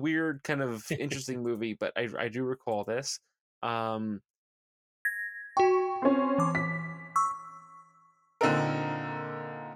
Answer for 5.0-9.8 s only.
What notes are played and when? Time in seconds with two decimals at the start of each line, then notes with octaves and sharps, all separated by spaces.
5.05 G#6 A#6
5.57 F#4 G5 C#6
6.02 C4 C#4
6.38 E3 D6
6.55 B6
7.16 C#6 E6
8.41 A#2 D3 C4 D#4 A4 A#4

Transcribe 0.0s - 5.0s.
weird kind of interesting movie, but I I do recall this. Um,